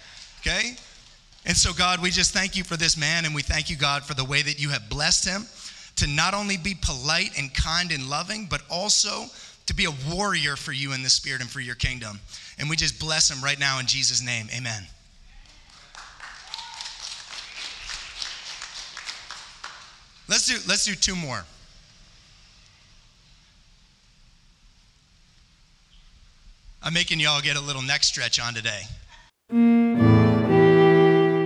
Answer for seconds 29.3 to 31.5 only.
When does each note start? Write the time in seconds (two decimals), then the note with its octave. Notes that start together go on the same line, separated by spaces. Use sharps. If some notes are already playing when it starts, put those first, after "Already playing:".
29.52 A#3
29.98 E2 A2 D5
30.46 E3 G4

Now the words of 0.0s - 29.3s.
Okay? And so, God, we just thank you for this man, and we thank you, God, for the way that you have blessed him to not only be polite and kind and loving, but also to be a warrior for you in the spirit and for your kingdom. And we just bless him right now in Jesus' name. Amen. Let's do, let's do two more. I'm making y'all get a little neck stretch on today.